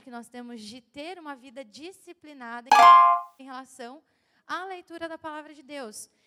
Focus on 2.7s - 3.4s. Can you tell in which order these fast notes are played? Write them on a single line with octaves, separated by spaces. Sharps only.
G#5 D6 F5 C6